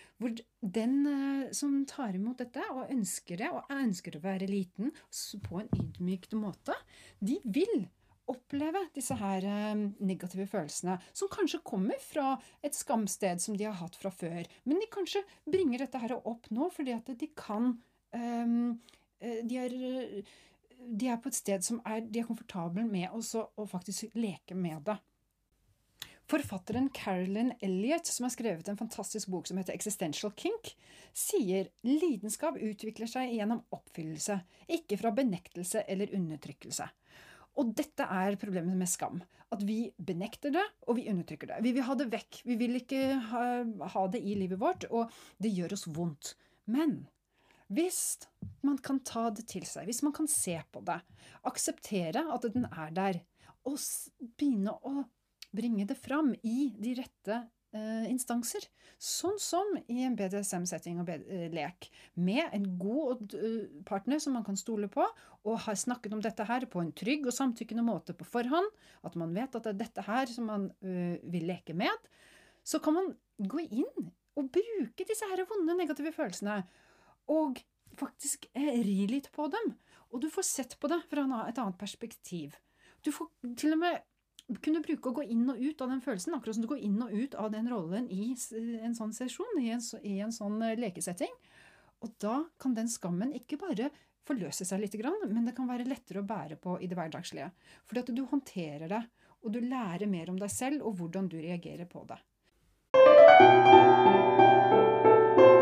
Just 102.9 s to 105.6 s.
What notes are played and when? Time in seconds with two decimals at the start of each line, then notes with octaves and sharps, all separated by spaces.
102.94 C5
103.06 D5
103.18 E5
103.28 F#5
103.40 B2 G5
103.65 G5
103.72 B2 A5
104.05 G3 A5
104.38 B2 G5
104.71 G3 A4
105.04 B2 A4
105.37 B2 C5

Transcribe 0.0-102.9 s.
Hvor den uh, som tar imot dette og ønsker det, og ønsker å være liten på en ydmykt måte, de vil oppleve disse her eh, negative følelsene, som kanskje kommer fra et skamsted som de har hatt fra før. Men de kanskje bringer dette her opp nå fordi at de kan um, de, er, de er, på et sted som er, de er komfortable med å faktisk leke med det. Forfatteren Carolyn Elliot, som har skrevet en fantastisk bok som heter Existential Kink, sier lidenskap utvikler seg gjennom oppfyllelse, ikke fra benektelse eller undertrykkelse. Og dette er problemet med skam. At vi benekter det, og vi undertrykker det. Vi vil ha det vekk. Vi vil ikke ha, ha det i livet vårt, og det gjør oss vondt. Men hvis man kan ta det til seg, hvis man kan se på det, akseptere at den er der, og begynne å bringe det fram i de rette Eh, instanser. Sånn som i en BDSM-setting og eh, lek. Med en god eh, partner som man kan stole på, og har snakket om dette her på en trygg og samtykkende måte på forhånd. At man vet at det er dette her som man vil leke med. Så kan man gå inn og bruke disse her vonde, negative følelsene. Og faktisk ri litt på dem. Og du får sett på det fra et annet perspektiv. Du får til og med kunne bruke å gå inn og ut av den følelsen, akkurat som du går inn og ut av den rollen i en sånn sesjon, i en, i en sånn eh, lekesetting. Og da kan den skammen ikke bare forløse seg litt, men det kan være lettere å bære på i det hverdagslige. Fordi at du håndterer det, og du lærer mer om deg selv og hvordan du reagerer på det.